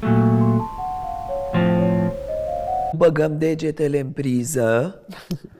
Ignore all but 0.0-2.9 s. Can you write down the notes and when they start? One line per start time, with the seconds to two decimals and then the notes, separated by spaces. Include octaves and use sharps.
0.03 A#2 F#3 A3
0.21 C#6
0.41 C6
0.60 A5
0.78 F#5
1.03 F5
1.29 C#5
1.53 A2 F3 C4 C5
1.79 C#5
2.28 D#5
2.47 F5
2.67 F#5